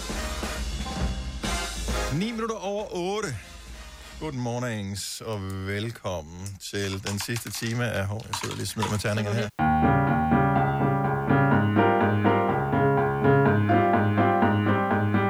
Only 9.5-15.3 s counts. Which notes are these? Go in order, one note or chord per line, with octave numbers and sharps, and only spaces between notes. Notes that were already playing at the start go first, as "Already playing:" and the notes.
D#2
C#3 G3
D#2
C#3 G3
C#2
C#3 G3
C#2
C#3 G3
G#2
G3 C4 F4 A#4
G#2
G3 C4 F4 A#4
C#2
C#3 G#3
C#2
C#3 G#3
G#2
G3 C4 F4
G#2
G3 C4 F4
G#2
G3 C4
G#2
G3